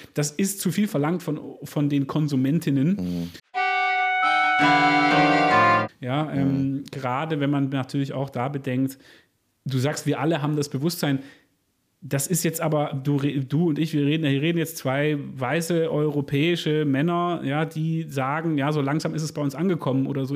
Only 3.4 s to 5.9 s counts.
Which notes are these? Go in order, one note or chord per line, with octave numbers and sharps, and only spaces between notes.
G4 F#5
D#4 G5 E6
D3 E3 E4 G4 F5
D#3 F3 F#3
A2 F4